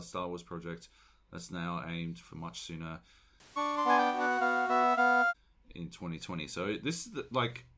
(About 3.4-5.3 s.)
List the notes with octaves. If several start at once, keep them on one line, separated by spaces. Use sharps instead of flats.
D4 C#6
C6
B3 G#5
G5
F#4
F#5
B3 F5
B3 E5
B3 F5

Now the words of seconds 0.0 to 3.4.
Star Wars project that's now aimed for much sooner